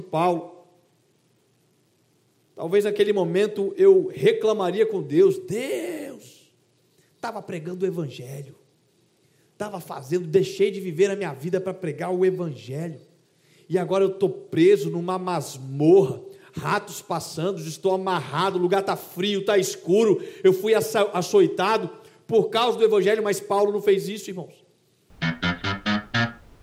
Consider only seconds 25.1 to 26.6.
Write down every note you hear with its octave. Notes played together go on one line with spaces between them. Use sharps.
E2
F2
G2
G#2
A#2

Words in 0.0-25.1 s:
Paulo. Talvez naquele momento eu reclamaria com Deus: Deus, estava pregando o evangelho estava fazendo, deixei de viver a minha vida para pregar o Evangelho, e agora eu estou preso numa masmorra, ratos passando, estou amarrado, o lugar está frio, está escuro, eu fui açoitado por causa do Evangelho, mas Paulo não fez isso, irmãos.